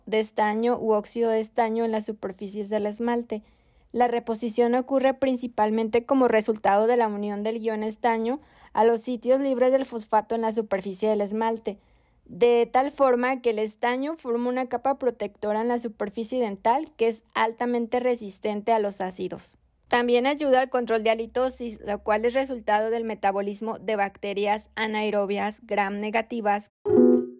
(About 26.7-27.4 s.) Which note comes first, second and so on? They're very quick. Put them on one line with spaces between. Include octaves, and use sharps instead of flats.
G#4 F#4 F4 B3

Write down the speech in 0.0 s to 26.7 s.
de estaño u óxido de estaño en las superficies del esmalte. La reposición ocurre principalmente como resultado de la unión del ion estaño a los sitios libres del fosfato en la superficie del esmalte de tal forma que el estaño forma una capa protectora en la superficie dental que es altamente resistente a los ácidos. También ayuda al control de halitosis, lo cual es resultado del metabolismo de bacterias anaerobias gram negativas